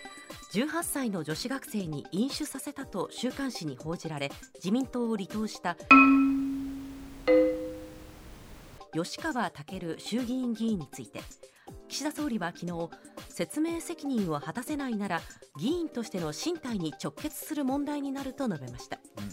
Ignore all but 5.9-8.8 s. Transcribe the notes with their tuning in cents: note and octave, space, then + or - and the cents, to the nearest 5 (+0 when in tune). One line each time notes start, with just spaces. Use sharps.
C#4 -30 E6 +0
D#4 +0 B4 +45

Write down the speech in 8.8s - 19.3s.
吉川赳衆議院議員について。岸田総理は昨日説明責任を果たせないなら議員としての身体に直結する問題になると述べました、